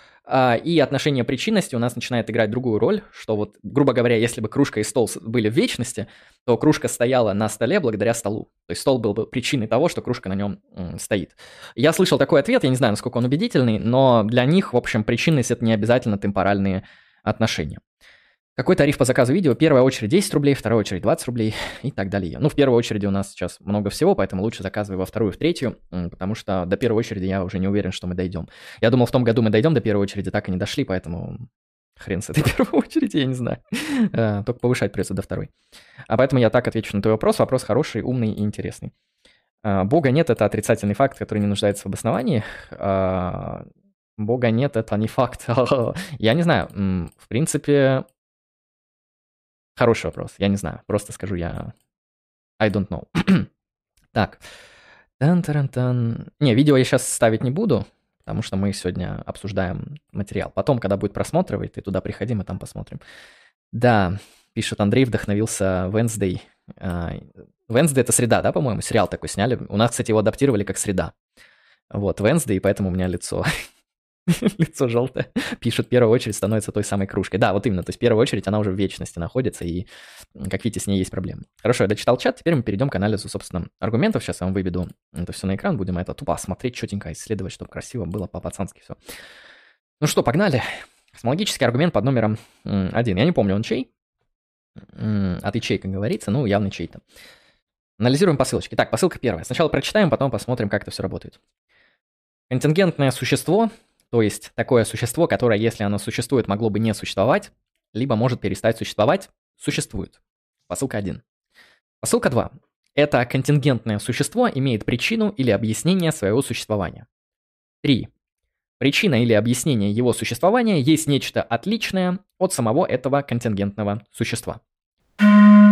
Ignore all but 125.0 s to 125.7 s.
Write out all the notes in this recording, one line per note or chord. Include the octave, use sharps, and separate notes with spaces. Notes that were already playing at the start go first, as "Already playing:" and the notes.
G#3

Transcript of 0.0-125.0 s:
а, и отношение причинности у нас начинает играть другую роль, что вот, грубо говоря, если бы кружка и стол были в вечности, то кружка стояла на столе благодаря столу. То есть стол был бы причиной того, что кружка на нем стоит. Я слышал такой ответ, я не знаю, насколько он убедительный, но для них, в общем, причинность— это не обязательно темпоральные отношения. Какой тариф по заказу видео? Первая очередь 10 рублей, вторая очередь 20 рублей и так далее. Ну, в первой очереди у нас сейчас много всего, поэтому лучше заказывай во вторую, в третью, потому что до первой очереди я уже не уверен, что мы дойдем. Я думал, в том году мы дойдем до первой очереди, так и не дошли, поэтому хрен с этой первой очереди, я не знаю. А, только повышать придется до второй. А поэтому я так отвечу на твой вопрос. Вопрос хороший, умный и интересный. А, Бога нет– это отрицательный факт, который не нуждается в обосновании. А, Бога нет– это не факт. Я не знаю. В принципе, Хороший вопрос, я не знаю. Просто скажу я... I don't know. так. тан таран тан Не, видео я сейчас ставить не буду, потому что мы сегодня обсуждаем материал. Потом, когда будет просмотровый, ты туда приходи, мы там посмотрим. Да, пишет Андрей, вдохновился Wednesday. А, Wednesday это среда, да, по-моему? Сериал такой сняли. У нас, кстати, его адаптировали как среда. Вот, Wednesday, и поэтому у меня лицо лицо желтое, пишет, в первую очередь становится той самой кружкой. Да, вот именно, то есть в первую очередь она уже в вечности находится, и, как видите, с ней есть проблемы. Хорошо, я дочитал чат, теперь мы перейдем к анализу, собственно, аргументов. Сейчас я вам выведу это все на экран, будем это тупо смотреть, четенько исследовать, чтобы красиво было по-пацански все. Ну что, погнали. Космологический аргумент под номером один. Я не помню, он чей? От ячей, как говорится, ну, явно чей-то. Анализируем посылочки. Так, посылка первая. Сначала прочитаем, потом посмотрим, как это все работает. Контингентное существо то есть такое существо, которое, если оно существует, могло бы не существовать, либо может перестать существовать, существует. Посылка 1. Посылка 2. Это контингентное существо имеет причину или объяснение своего существования. 3. Причина или объяснение его существования есть нечто отличное от самого этого контингентного существа.